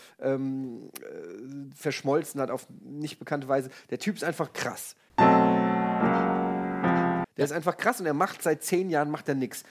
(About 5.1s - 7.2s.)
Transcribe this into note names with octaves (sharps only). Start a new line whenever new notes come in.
B2 F#3 A3 C4 A5
C#2 C#3 F#3 A#3
C#2 C3 F3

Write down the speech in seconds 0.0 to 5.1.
ähm, äh, verschmolzen hat auf nicht bekannte Weise. Der Typ ist einfach krass.